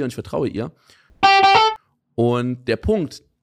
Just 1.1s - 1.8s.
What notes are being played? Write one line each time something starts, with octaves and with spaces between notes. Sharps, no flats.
G4
G4
A4